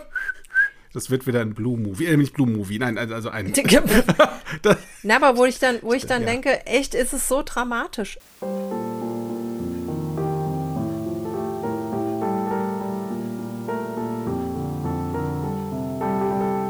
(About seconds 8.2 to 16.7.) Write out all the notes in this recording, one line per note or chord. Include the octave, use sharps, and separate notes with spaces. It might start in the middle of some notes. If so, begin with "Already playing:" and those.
G3 C5
A#2 A4
A#2
A#2
F2
D#3
D#3 G4
F2
A2
F3
A4
A3 G4
A2 A#4
A2 G4
G3 A4
A4
G3 A#4
G3
A#2
A#2
A3 A#4
A#2 A4
F2 G4
D3
F2 A4
D3 A#4
G3 A4
C3
G3 A4
G4
G3
A4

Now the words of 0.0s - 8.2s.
Das wird wieder ein Blue Movie. Äh, nicht Blue Movie, nein, also ein. Das, Na, aber wo ich dann, wo ich dann Ja. denke, echt, ist es so dramatisch?